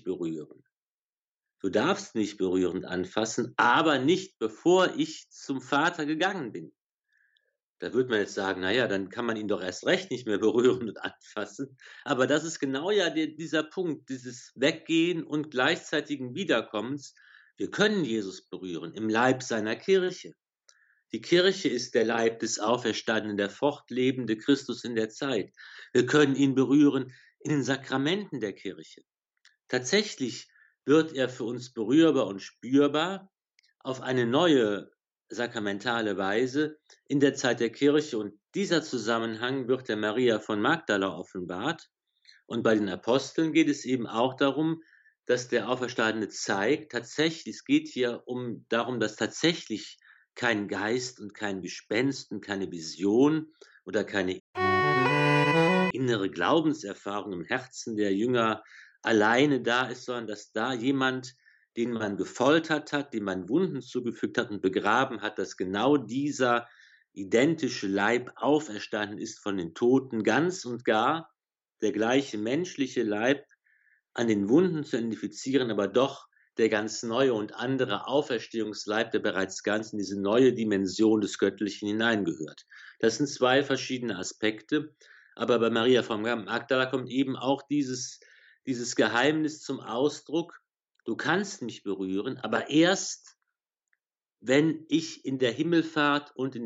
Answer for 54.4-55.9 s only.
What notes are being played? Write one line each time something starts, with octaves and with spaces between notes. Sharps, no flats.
G2 F#4
D3
C3
D3 B4
D3
E3
F#3